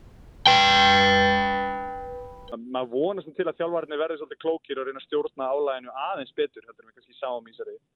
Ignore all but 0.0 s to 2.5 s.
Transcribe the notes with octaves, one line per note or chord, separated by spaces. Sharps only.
B4 G5